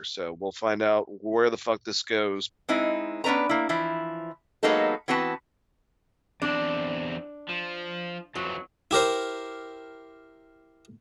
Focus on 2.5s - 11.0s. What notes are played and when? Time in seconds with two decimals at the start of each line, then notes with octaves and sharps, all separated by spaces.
2.69 G#3 C4 D#4 E4
3.24 B3 C#4 D4 B4 A#5
3.49 A#3 E4
3.69 E3 F3 E4
4.63 F#3 G#3 A#3 B3 D#4 A4
5.08 E3 B3 C4 F#4 B4 A5
6.42 E2 C4 D4
7.49 F3
8.35 F2 E3 F#3
8.91 E4 G4 A#4 C5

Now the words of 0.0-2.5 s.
So we'll find out where the fuck this goes.